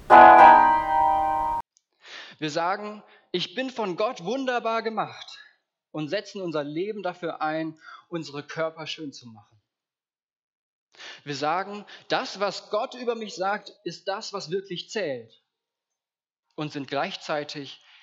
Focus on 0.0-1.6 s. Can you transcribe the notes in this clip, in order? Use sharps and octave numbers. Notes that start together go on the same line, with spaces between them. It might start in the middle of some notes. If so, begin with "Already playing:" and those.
G#3 B3 D4 E4
D#4 G5 B5 C6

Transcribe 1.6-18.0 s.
Wir sagen, ich bin von Gott wunderbar gemacht und setzen unser Leben dafür ein, unsere Körper schön zu machen. Wir sagen, das, was Gott über mich sagt, ist das, was wirklich zählt und sind gleichzeitig